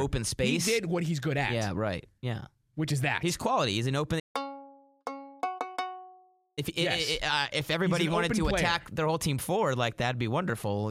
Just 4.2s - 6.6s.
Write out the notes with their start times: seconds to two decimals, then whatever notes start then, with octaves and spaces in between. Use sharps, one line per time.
4.35 C#4
5.07 C#4
5.43 F#4
5.61 F#4
5.78 F#4